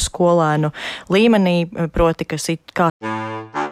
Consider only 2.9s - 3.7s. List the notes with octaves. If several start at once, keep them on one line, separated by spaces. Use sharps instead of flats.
A2
D2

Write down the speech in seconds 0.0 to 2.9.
skolēnu līmenī, proti, ka, kā